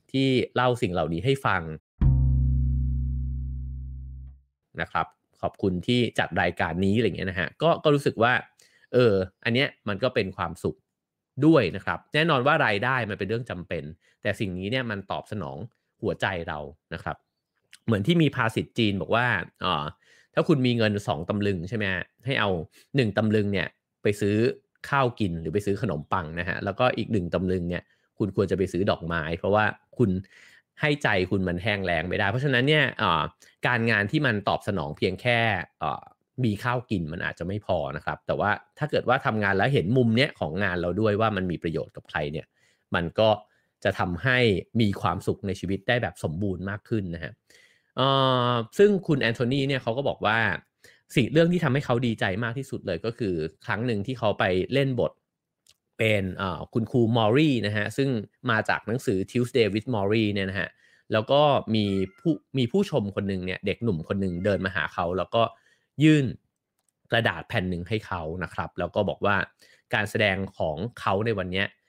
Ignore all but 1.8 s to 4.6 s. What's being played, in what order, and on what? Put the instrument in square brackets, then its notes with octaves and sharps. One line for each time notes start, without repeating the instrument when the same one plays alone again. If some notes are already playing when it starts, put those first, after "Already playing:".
[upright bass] C2 A#3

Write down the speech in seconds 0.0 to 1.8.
ที่เล่าสิ่งเหล่านี้ให้ฟัง